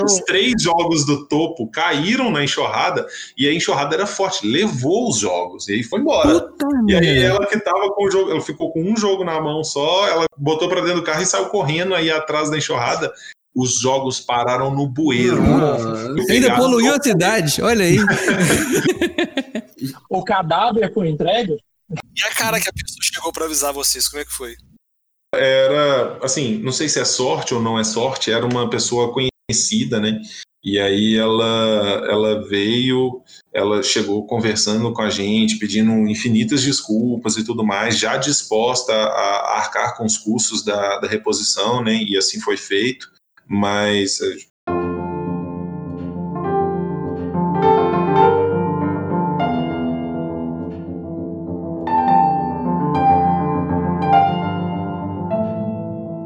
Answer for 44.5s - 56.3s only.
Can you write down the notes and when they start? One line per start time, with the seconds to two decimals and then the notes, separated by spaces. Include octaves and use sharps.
44.67 F2 F4
44.83 F2
44.96 F3
45.11 D3
45.26 F2
45.41 F2
45.55 F3
45.71 D3
45.86 F2
46.00 F2
46.15 F3
46.30 D3
46.35 F4
46.44 F2 G4
46.59 F2
46.74 F3
46.89 D3
47.04 F2
47.19 F2
47.34 F3
47.48 D3
47.55 G4
47.62 F2 A4
47.77 F2 F4
47.92 F3 F4
48.07 D3 G4
48.16 A4
48.22 G2 A#4
48.37 G2
48.52 F3
48.66 D3
48.81 G2
48.96 G2
49.10 F3
49.25 D3
49.40 E2 F5
49.54 E3
49.70 E2
49.84 E3
50.00 E2
50.14 E3
50.29 E2
50.44 E3
50.59 F2
50.73 E3
50.87 F2
51.03 E3
51.17 F2
51.32 E3
51.47 F2
51.62 E3
51.76 E2
51.87 E2 A5
51.98 G5
52.07 F3 A5
52.20 D3
52.36 E2
52.50 E2
52.65 F3
52.80 D3
52.94 F2 G5
53.09 F2
53.24 F3
53.39 D3
53.54 F2
53.69 F2
53.84 F3
53.98 D3 G5
54.12 G2 F5
54.28 F3
54.42 G2
54.57 F3
54.72 G2
54.86 F3
55.01 G2
55.16 F3
55.31 A2 E5
55.46 E3
55.60 A2
55.75 E3
55.90 A2
56.06 E3